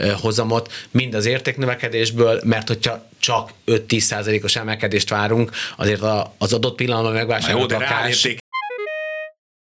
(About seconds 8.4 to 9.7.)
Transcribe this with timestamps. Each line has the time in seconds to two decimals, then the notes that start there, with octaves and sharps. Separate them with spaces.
8.54 C6
8.62 G#5
8.70 B4
8.78 G#4
8.86 D#5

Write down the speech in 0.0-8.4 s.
hozamot, mind az értéknövekedésből, mert hogyha csak 5-10 százalékos emelkedést várunk, azért az adott pillanatban megvásárolt Jó, de lakás...